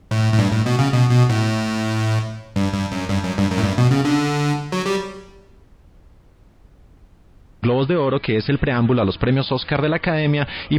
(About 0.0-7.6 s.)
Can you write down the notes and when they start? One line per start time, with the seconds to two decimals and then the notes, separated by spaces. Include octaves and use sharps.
0.11 A2
0.33 A2
0.39 G2
0.52 A2
0.66 B2
0.79 C#3
0.93 B2
1.11 B2
1.29 A2
2.56 G2
2.73 G2
2.92 F#2
3.09 G2
3.23 F#2
3.38 G2
3.50 F#2
3.58 A2
3.63 G2
3.78 B2
3.91 C#3
4.05 D3
4.72 F#3
4.86 G3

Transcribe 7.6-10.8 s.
Globos de Oro, que es el preámbulo a los premios Oscar de la Academia y